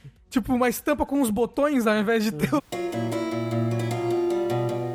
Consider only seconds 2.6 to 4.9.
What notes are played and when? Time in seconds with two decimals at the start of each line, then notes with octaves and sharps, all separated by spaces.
2.72 F#3 F4
2.92 A#2 E4
3.12 A#2 E4
3.31 A#2
3.51 A#2
3.71 F#3
3.79 E4
3.91 B2 F4
4.10 B2
4.30 G3
4.50 B2
4.69 B2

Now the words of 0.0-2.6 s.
Tipo, uma estampa com os botões ao invés de ter Uhum.